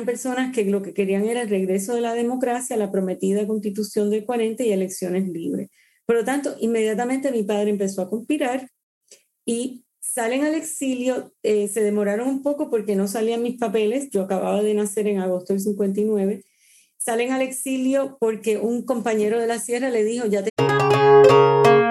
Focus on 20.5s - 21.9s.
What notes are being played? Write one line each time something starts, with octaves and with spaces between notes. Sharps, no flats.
C#3 A#4
G#4
G4
C#3 G#4
C5
C#3 A#4
A#3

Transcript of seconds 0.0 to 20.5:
personas que lo que querían era el regreso de la democracia, la prometida constitución del 40 y elecciones libres. Por lo tanto, inmediatamente mi padre empezó a conspirar y salen al exilio, eh, se demoraron un poco porque no salían mis papeles, yo acababa de nacer en agosto del 59, salen al exilio porque un compañero de la sierra le dijo, ya te